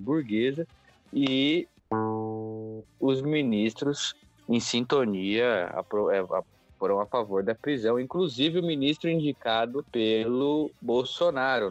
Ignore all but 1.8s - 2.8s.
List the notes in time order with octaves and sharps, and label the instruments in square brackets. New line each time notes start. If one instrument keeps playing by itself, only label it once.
[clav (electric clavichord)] A2